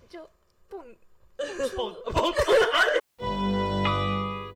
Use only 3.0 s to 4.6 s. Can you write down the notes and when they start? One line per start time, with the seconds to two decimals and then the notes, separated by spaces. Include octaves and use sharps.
3.21 G1 G3 B4
3.85 G#4 D6 D#6